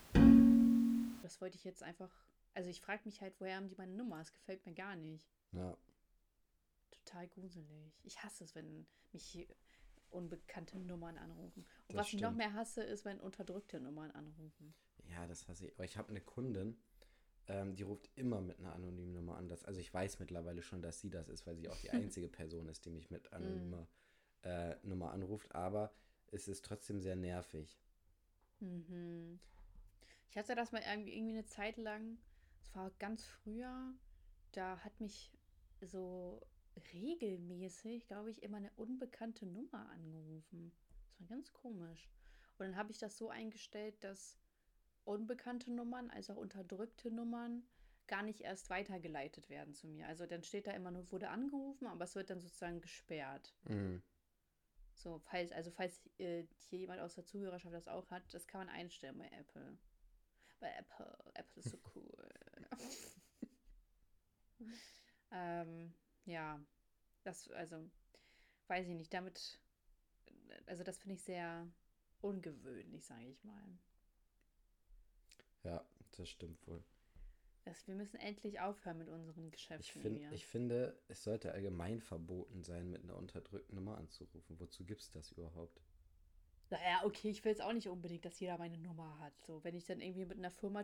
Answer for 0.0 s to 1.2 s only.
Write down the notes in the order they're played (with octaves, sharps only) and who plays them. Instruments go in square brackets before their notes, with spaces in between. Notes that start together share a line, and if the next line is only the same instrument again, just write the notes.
[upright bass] A#3 C#4